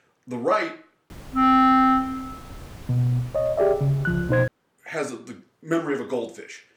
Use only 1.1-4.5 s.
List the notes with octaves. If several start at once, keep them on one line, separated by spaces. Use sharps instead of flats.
C4
B2
C#5 D#5
G4 G#4 D5 E5
C#3
C#2 F3 F#6
B2 D#4 C5 G#6